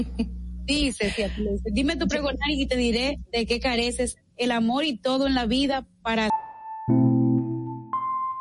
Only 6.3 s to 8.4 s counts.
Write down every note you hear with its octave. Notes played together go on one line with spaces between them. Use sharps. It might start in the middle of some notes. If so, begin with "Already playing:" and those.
Already playing: A5
B2 A3 C4 E4
C6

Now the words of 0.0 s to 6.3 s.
dice, dime tu pregonar y te diré de qué careces. El amor y todo en la vida para